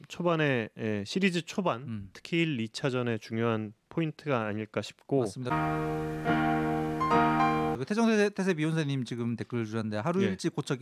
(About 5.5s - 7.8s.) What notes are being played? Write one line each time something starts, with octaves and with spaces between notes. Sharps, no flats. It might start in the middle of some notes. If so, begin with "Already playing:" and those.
Already playing: D#2 D#3 A#3 A#5 D#6
D#2 D#3 A#3
C6
D#2 D#3 A#3 A#5 D#6
G5 C6